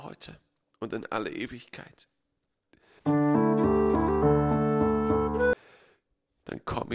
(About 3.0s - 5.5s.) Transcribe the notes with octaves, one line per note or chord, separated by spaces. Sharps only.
D3 D4
A3 E4
E4
D2 G4
D2 E4
G4
D3 A4
A3
D2
D2
A4
B4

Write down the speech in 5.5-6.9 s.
dann komme